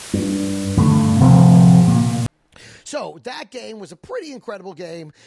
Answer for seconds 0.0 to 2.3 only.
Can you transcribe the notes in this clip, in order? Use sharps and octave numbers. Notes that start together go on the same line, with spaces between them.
G2
G2 D3 A3
D1 C3 F3 C4
A#2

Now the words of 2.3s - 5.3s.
So that game was a pretty incredible game.